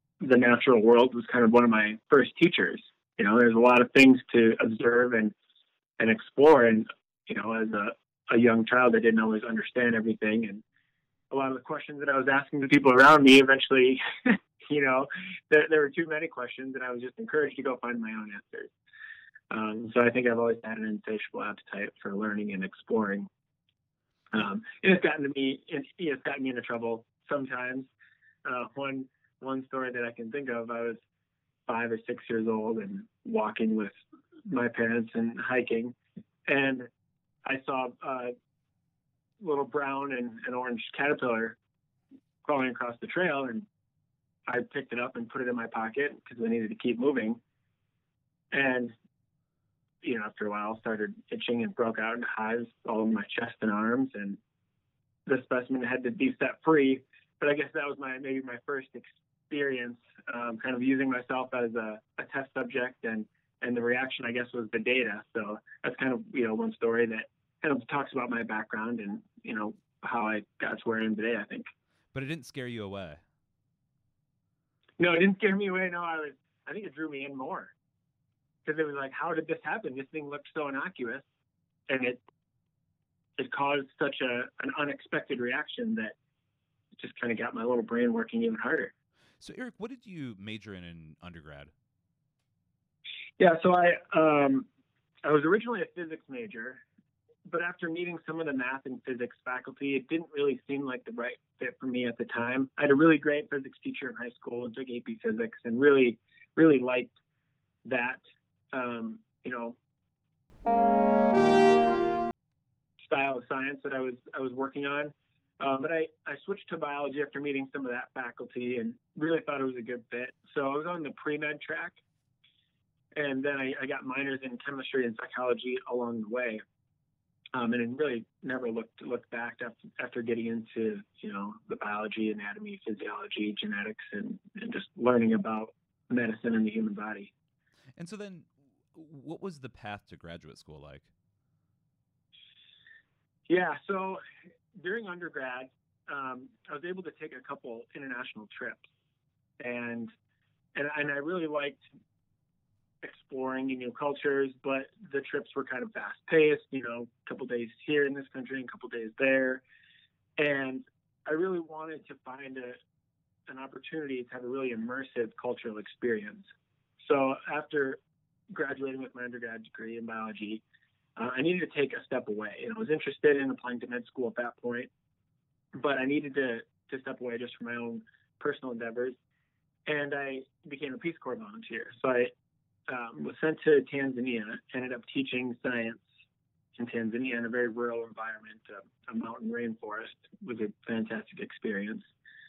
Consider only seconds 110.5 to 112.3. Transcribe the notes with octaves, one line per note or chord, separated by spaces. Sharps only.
G#3 A#3 C#4
A#2 D#3 G4
F4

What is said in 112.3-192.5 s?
style of science that I was I was working on. Um, but I, I switched to biology after meeting some of that faculty and really thought it was a good fit. So I was on the pre med track, and then I, I got minors in chemistry and psychology along the way um, and really never looked looked back after, after getting into you know the biology, anatomy, physiology, genetics, and, and just learning about medicine and the human body. And so then, what was the path to graduate school like? Yeah, so during undergrad, um, I was able to take a couple international trips, and and and I really liked exploring new cultures, but the trips were kind of fast paced, you know, a couple days here in this country and a couple days there. And I really wanted to find a, an opportunity to have a really immersive cultural experience. So after graduating with my undergrad degree in biology, uh, I needed to take a step away. And I was interested in applying to med school at that point, but I needed to, to step away just for my own personal endeavors. And I became a Peace Corps volunteer. So I um, was sent to Tanzania, ended up teaching science in Tanzania in a very rural environment, a, a mountain rainforest. Was a fantastic experience.